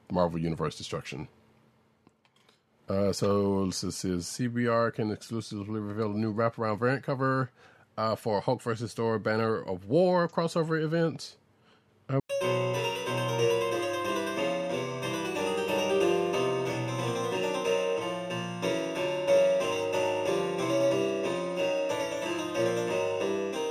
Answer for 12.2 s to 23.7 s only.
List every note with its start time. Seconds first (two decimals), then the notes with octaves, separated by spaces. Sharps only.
12.30 C#5
12.41 E2 B2 F#3 C5
12.74 F#2 C#3 F#3 B4
12.84 A#4
12.95 B4
13.06 E2 B2 F#3 C5
13.17 C5
13.28 A#4
13.38 A#2 F#3 A#4
13.50 B4
13.61 C5
13.71 G#2 F3 C5
13.82 C#5
13.93 C5
14.05 G2 E3 C5
14.16 B4
14.26 C5
14.36 E2 C#3 F3
14.70 E2 C3 E3
15.02 G2 E3 C5
15.13 B4
15.25 F#4
15.35 G2 D#3 F#3 D4
15.46 G#4
15.57 G4
15.68 G2 D#3 F#3 A4
15.78 A#4
15.90 G4
16.00 G2 D3 F3 F4
16.33 E2 C3 F3 D#4
16.65 E2 B2 F#3 D4
16.88 C4
16.98 F3 B3
17.03 A#2 C4
17.15 C4
17.24 B3
17.31 F#2 D#3 F#3
17.43 D4
17.54 C4
17.64 F#2 D#3 F#3 C4
17.97 A2 F3
18.30 A#2 F3
18.63 F#2 C#3 E3 C#4
18.95 F2 D3 F#3
19.28 F#2 C#3 E3 C#4
19.60 G#2 D#3 F#3 C4
19.72 C#4
19.93 G#2 D#3 F#3 D4
20.25 G2 D3 F3 C#4
20.58 E2 C3 E3 C4
20.70 C#4
20.80 C#4
20.91 G2 E3 C#4
21.23 F2 C#3 F3
21.57 F#2 D#3 F#3
21.89 A2 E3 D4
22.00 C#4
22.12 D4
22.22 G#2 F3 E4
22.38 D#4
22.55 A#2 F3 C#4
22.66 C4
22.77 D4
22.87 G#2 D#3 F#3
23.20 G2 E3
23.53 D#3 C4